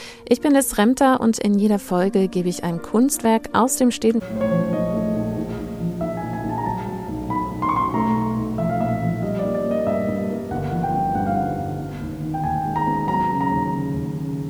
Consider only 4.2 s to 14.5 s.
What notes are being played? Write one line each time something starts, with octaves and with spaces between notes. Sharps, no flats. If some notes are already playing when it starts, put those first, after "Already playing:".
Already playing: A#1 F#3 C#5
A2
C5
C#5
F3
A#1 D#5
A3
A#1
A#1
A#1
F3
A#1 E5
G#5
A#1
G#5
A#1
A5
A#5
F#3 A5
F#3
B1
B1 B5
B1
C6
C#6
B2 C6
A3 A#5
B1
B1
F3 E5
F5
A#2 E5
F3
G3 D#5
D5
A#3
D5
A#3
D#5
G2 E5
G2
A#3
G1 F#5
F3
G5
G2
G2 F#5
F5
D3 F#5
G1
B3
D#2
D#3
G5
D#2 G#5
G#3
A#5
B3
F#3 A#5
C#3
A#5
D#2
C#3
D#2
C#3